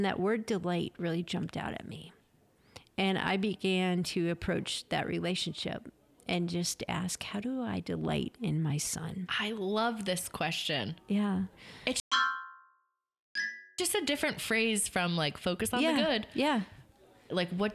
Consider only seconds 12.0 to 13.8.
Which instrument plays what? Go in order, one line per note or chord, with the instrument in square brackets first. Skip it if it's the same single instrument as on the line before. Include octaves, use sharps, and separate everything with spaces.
[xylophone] C6 C#6 E6 F6 G6 A6
G#6 A6 B6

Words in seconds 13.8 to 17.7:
just a different phrase from like focus on yeah. the good. Yeah. Like, what